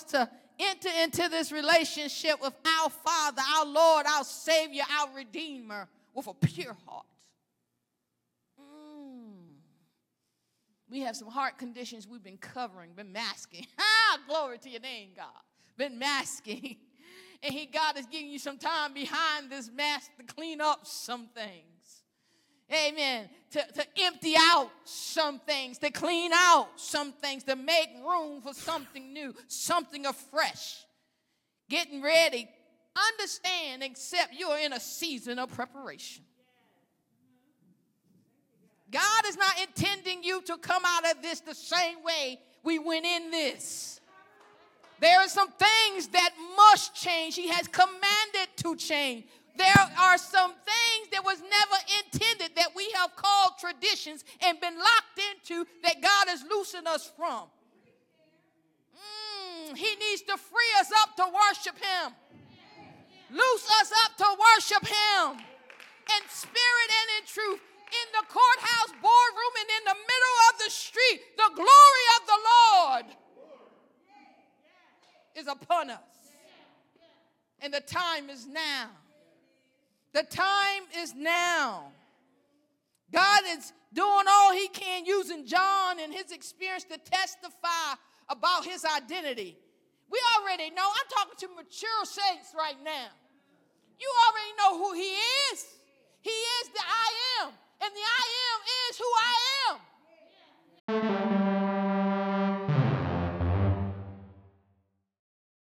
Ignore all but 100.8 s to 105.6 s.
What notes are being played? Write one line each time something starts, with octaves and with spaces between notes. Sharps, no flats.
A3
A3
G3
G3
D3
C3
A2
G2
F2
F2
G2